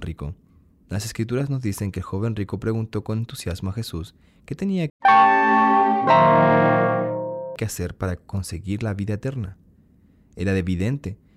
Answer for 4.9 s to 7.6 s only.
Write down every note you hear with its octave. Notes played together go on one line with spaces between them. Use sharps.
A3 C#4 G4 G5 A5 C#6
A#2 D#3 F#3 A#3 C5 E5 A#5